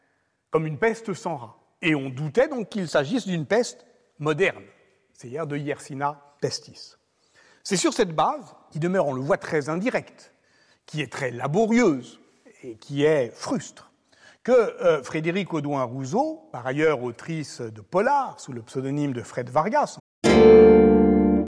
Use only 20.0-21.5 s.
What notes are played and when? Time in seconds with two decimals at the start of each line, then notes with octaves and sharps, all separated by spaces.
20.24 D2 D3 G3 A#3 F4